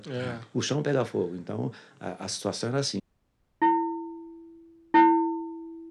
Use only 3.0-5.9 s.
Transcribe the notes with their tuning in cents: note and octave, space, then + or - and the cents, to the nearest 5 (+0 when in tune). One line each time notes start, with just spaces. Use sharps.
E4 +10
E4 +0